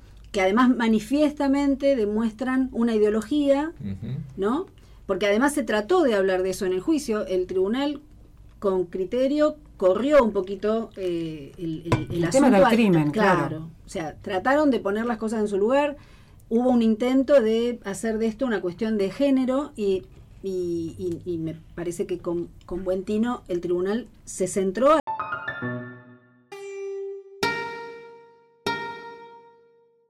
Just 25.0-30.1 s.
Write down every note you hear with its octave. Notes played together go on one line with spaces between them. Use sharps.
A5
D#6
F6
A6
B2
G4
A#4
A#4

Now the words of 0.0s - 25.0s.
que además manifiestamente demuestran una ideología. ¿no? Porque además se trató de hablar de eso en el juicio. El tribunal, con criterio, corrió un poquito eh, el, el- el El tema asunto. del al- crimen, claro. O sea, trataron de poner las cosas en su lugar. Hubo un intento de hacer de esto una cuestión de género y, y- y- y me parece que con, con buen tino el tribunal se centró a